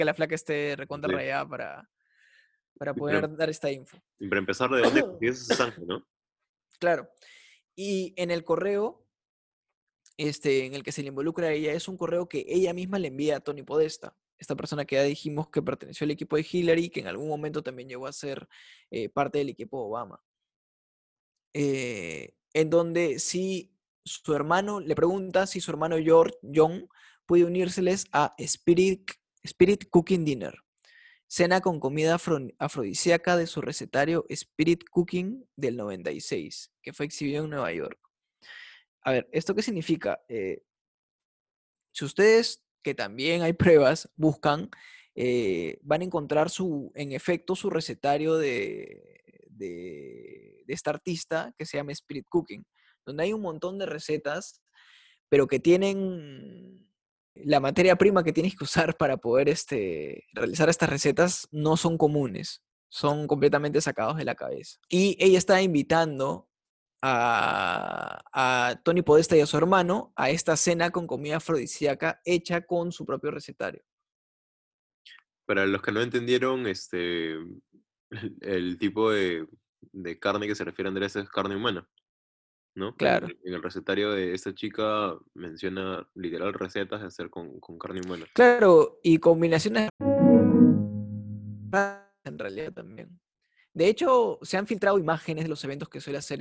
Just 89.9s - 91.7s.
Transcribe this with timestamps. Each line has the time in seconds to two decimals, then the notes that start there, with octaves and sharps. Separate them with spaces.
90.00 G#2 C#4
90.16 D#3 F#3 B3 C#4 D#4
90.28 A#3
90.33 G#2 B3
90.49 D#3 F#3 A#3 B3 D#4
90.67 G#2